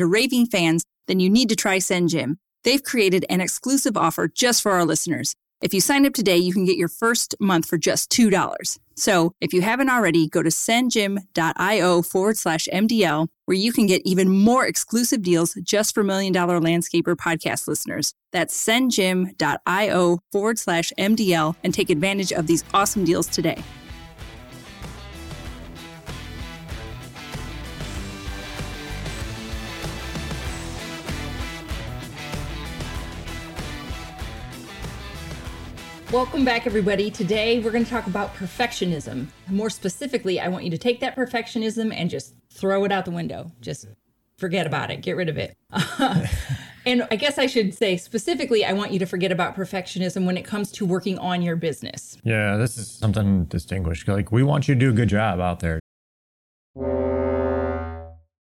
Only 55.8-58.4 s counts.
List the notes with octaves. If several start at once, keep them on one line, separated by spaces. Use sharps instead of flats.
E2 C3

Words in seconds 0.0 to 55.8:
raving fans, then you need to try SendJim. They've created an exclusive offer just for our listeners. If you sign up today, you can get your first month for just $2. So if you haven't already, go to sendjim.io forward slash MDL, where you can get even more exclusive deals just for Million Dollar Landscaper podcast listeners. That's sendjim.io forward slash MDL and take advantage of these awesome deals today. Welcome back, everybody. Today we're going to talk about perfectionism. More specifically, I want you to take that perfectionism and just throw it out the window. Just forget about it, get rid of it. and I guess I should say specifically, I want you to forget about perfectionism when it comes to working on your business. Yeah, this is something distinguished. Like, we want you to do a good job out there.